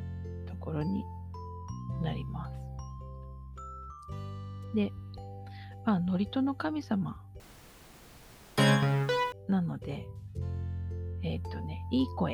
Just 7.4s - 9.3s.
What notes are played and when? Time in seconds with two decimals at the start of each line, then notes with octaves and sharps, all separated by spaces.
8.58 C#3 G#3 C4 G#6
8.82 C#3
9.09 B4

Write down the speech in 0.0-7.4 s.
ところになります。で、まあ、祝詞の神様